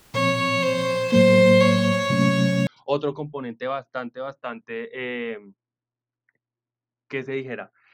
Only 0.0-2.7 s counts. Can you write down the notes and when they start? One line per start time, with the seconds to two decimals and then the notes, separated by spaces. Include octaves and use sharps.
0.14 A#2 F3 C4 C#5
0.63 C5
1.12 A2 F#3 A#3 C5
1.61 C#5
2.10 C3 F#3 A3 C#4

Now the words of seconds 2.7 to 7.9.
otro componente bastante, bastante, eh, ¿qué se dijera?